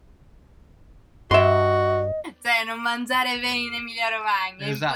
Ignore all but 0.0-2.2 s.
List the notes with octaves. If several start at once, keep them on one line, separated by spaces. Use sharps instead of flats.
G2 F#4 D#5 E5 C6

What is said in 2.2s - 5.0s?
Cioè, non mangiare bene in Emilia Romagna, Esatto.